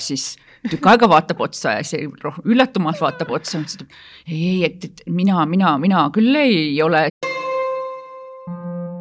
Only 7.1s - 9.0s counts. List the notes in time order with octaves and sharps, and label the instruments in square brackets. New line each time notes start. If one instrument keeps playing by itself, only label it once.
[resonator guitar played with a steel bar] C5
[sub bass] F3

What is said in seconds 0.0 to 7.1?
siis tükk aega vaatab otsa ja see üllatumalt vaatab otsa, ütles, et ei, ei, et, et mina, mina, mina küll ei ole